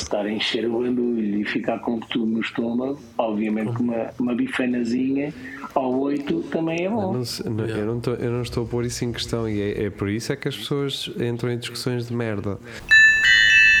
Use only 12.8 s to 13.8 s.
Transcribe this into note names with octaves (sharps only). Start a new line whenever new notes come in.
A6 E7
G6 A#6 B6 F#7
E7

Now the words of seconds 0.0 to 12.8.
estar a encher o bandulho e ficar com tudo no estômago, obviamente uma, uma bifanazinha ao oito também é Eu bom. sei- não- eu, não tô- eu não estou a pôr isso em questão e é, é por isso é que as pessoas entram em discussões de merda.